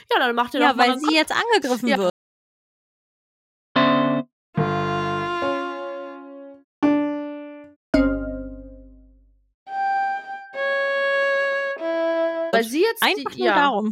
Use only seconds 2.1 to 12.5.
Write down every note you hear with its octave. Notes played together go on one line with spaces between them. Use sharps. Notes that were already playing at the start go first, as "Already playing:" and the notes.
D3 B3 C#4 C5 D5 E5
G1 F4
C#4
D4
G1 C4 C#4 C5 D#5 F6
G5
C#5
E4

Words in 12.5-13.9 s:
Weil sie jetzt Einfach die, nur ja, darum.